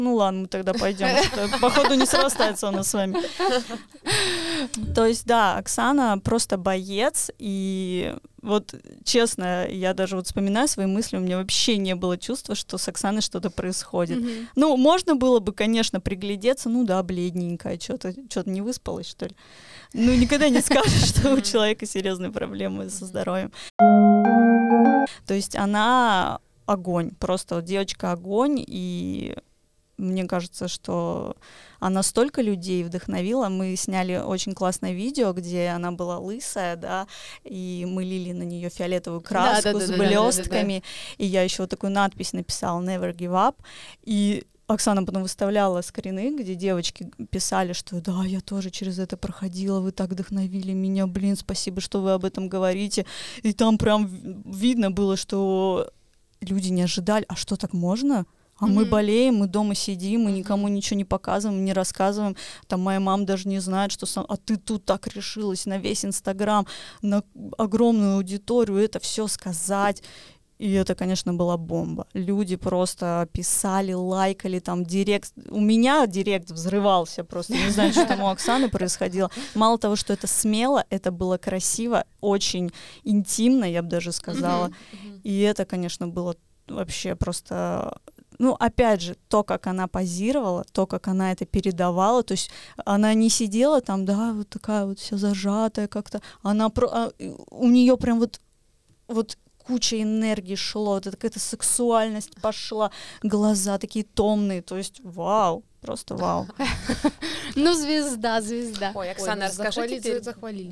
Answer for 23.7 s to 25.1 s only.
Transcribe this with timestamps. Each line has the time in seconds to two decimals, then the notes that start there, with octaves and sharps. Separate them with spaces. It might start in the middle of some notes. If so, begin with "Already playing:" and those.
23.79 G#3 F5
24.25 A#3 G5
24.70 A#3 G#5
24.85 C#4 G5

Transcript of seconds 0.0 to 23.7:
Ну ладно, мы тогда пойдем. Походу не срастается она с вами. То есть, да, Оксана просто боец, и вот честно, я даже вот вспоминаю свои мысли, у меня вообще не было чувства, что с Оксаной что-то происходит. Mm-hmm. Ну, можно было бы, конечно, приглядеться, ну да, бледненькая, что-то что не выспалась, что ли. Ну, никогда не скажешь, что у человека серьезные проблемы со здоровьем.